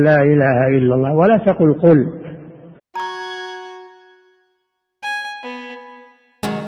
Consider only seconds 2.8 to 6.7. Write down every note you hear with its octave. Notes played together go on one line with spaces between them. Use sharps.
F#4 A#5 C#6 G#6
G#5
B3
D#3 F#3 G#3